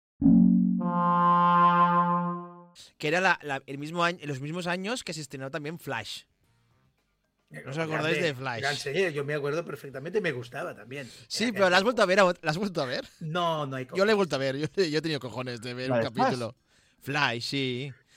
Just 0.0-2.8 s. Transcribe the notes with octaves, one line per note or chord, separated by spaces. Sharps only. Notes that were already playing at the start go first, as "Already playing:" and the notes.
F#3 A#3 C#4
F3